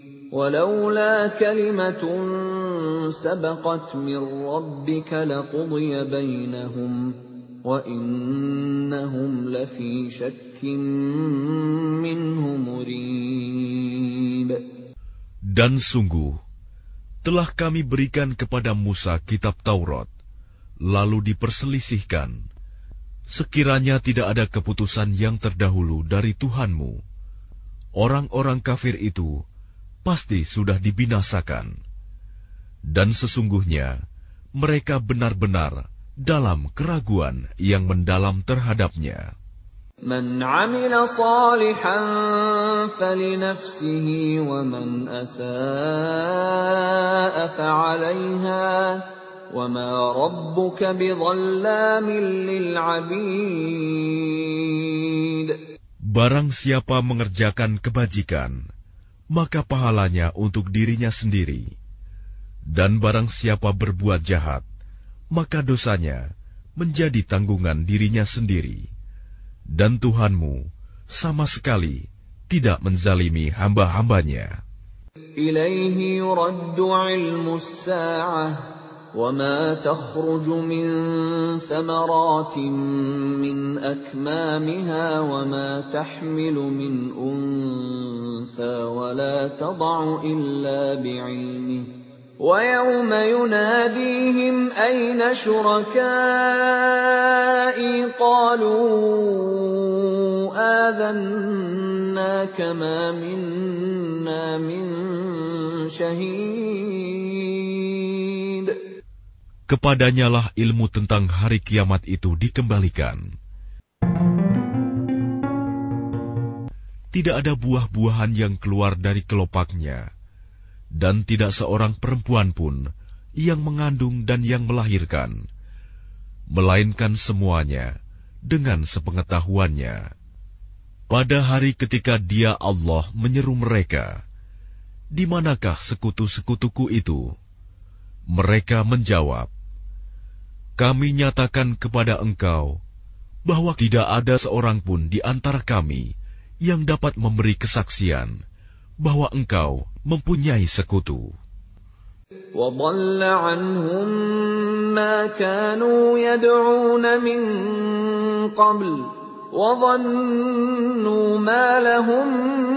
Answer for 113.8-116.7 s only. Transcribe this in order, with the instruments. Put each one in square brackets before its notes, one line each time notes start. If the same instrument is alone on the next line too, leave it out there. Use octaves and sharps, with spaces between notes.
[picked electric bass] A#2 F3
E3
F3
A#2
G3
A#2
B3
A#2 C4
A#2
C4
A#2
A#2 C#4
A#2
A#2
A#2
A#2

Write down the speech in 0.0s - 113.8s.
ولولا كلمة سبقت من ربك لقضي بينهم وإنهم لفي شك منه مريب Dan sungguh, telah kami berikan kepada Musa kitab Taurat, lalu diperselisihkan. Sekiranya tidak ada keputusan yang terdahulu dari Tuhanmu, orang-orang kafir itu pasti sudah dibinasakan. Dan sesungguhnya, mereka benar-benar dalam keraguan yang mendalam terhadapnya. من عمل صالحا فلنفسه ومن اساء فعليها وما ربك بظلام للعبيد Barang siapa mengerjakan kebajikan, maka pahalanya untuk dirinya sendiri. Dan barang siapa berbuat jahat, maka dosanya menjadi tanggungan dirinya sendiri dan Tuhanmu sama sekali tidak menzalimi hamba-hambanya. إليه يرد علم الساعة وما تخرج من ثمرات من أكمامها وما تحمل من أنثى ولا تضع إلا بعلمه ويوم يناديهم أين شركائي قالوا آذناك ما منا من شهيد Kepadanyalah ilmu tentang hari kiamat itu dikembalikan.